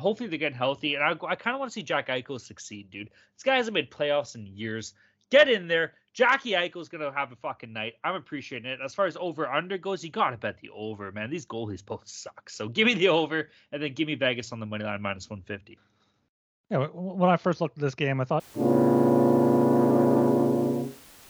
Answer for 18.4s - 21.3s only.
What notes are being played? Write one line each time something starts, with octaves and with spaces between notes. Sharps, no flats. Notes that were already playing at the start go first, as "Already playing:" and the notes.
A2 C#3 B3 D4 F4